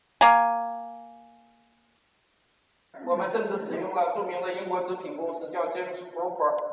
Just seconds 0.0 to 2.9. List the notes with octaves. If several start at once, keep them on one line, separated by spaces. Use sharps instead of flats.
A#3 G#5